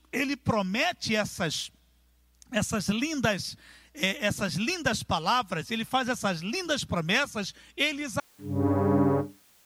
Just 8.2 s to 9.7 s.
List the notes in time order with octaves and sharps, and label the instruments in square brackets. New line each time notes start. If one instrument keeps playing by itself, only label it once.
[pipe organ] G2 C#3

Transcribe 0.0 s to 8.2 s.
ele promete essas, essas lindas é, essas lindas palavras, ele faz essas lindas promessas, ele,